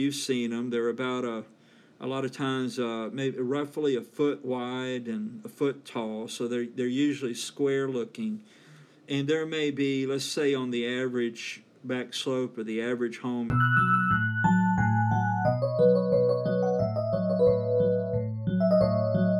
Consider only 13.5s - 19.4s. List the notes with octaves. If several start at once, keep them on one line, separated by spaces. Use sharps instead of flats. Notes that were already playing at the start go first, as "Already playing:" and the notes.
Already playing: B2 E6 F#6
F#6
F#3 E6
E6
A2 F#6
F#3 A5
A2 G#5
F#3 F#5
B2 D#5
C#5
F#3 B4
C#5
B2 C#5
C#5
F#3 D#5
F#5
A2 E5
D#5
F#3 C#5
C#5
B4
A2 C#5
F#3
A2
F#3
E5
D#5
A2 C#5
F#3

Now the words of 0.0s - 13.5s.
You've seen them. They're about a, a lot of times uh, maybe roughly a foot wide and a foot tall. So they're they're usually square looking, and there may be, let's say, on the average back slope of the average home